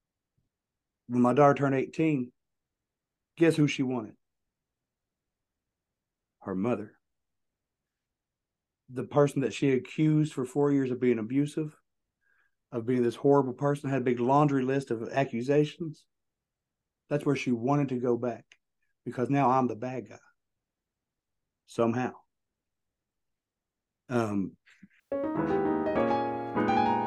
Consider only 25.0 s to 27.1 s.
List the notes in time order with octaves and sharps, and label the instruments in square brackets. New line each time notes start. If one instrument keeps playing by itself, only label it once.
[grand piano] C#4
D#4
[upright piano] D#2 D#3 G#3 B3 [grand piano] E4
[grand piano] G4
D#4
D#5
[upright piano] A#2 A#3 C#4 G#4 [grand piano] C#5
[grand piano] G#5
[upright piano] A#2 G#3 B3 D#4
[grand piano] G5
G#5
A#5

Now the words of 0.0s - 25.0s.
When my daughter turned 18, guess who she wanted? Her mother. The person that she accused for four years of being abusive, of being this horrible person, had a big laundry list of accusations. That's where she wanted to go back because now I'm the bad guy. Somehow. Um,